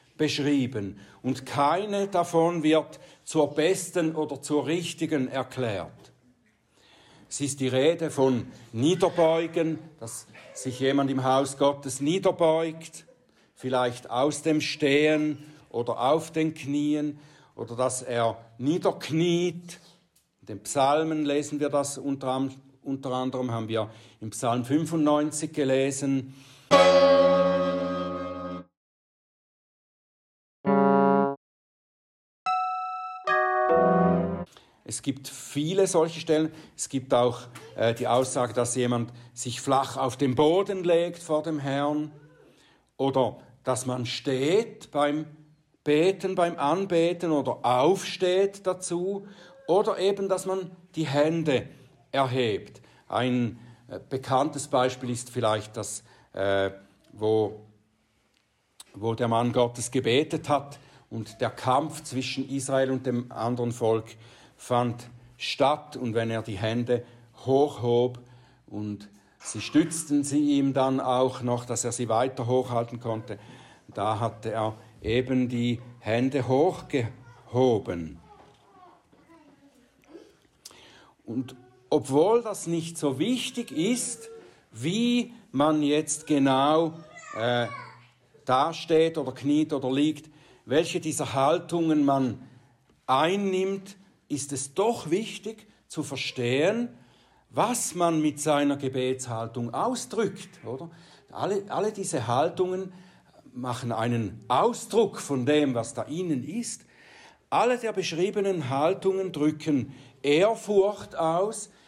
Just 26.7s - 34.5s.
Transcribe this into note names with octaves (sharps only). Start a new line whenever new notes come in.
F2 C#4 C#5
C#3 G3
F#5 E6
F#4 D#5 D6 G#6 A#6
F2 F3 G3 E4 B4 E5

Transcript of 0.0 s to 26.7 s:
beschrieben und keine davon wird zur besten oder zur richtigen erklärt. Es ist die Rede von Niederbeugen, dass sich jemand im Haus Gottes niederbeugt, vielleicht aus dem Stehen oder auf den Knien oder dass er niederkniet. In den Psalmen lesen wir das unter, unter anderem, haben wir im Psalm 95 gelesen.